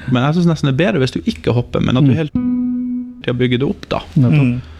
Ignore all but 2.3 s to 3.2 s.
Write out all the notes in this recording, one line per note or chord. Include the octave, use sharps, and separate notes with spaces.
B3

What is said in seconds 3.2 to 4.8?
tida bygger det opp, da. Mm.